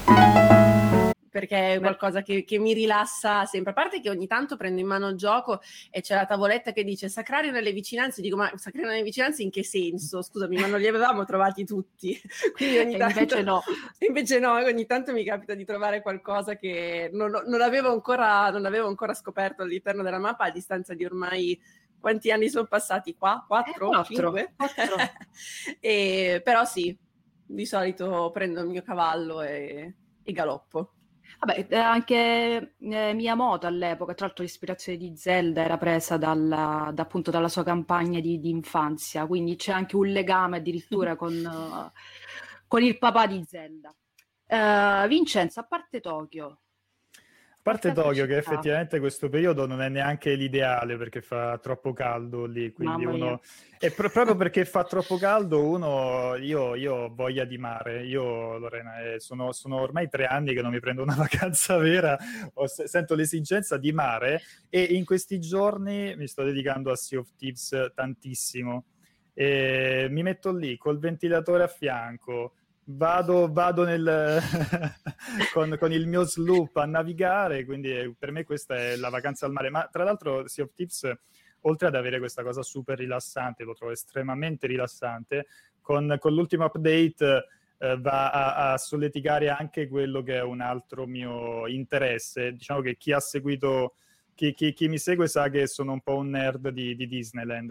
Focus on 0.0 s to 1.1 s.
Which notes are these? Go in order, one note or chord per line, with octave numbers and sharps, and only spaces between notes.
A2 G#3 B5
F#5
G#5
E5
A2 G#3 E5
F#3 A3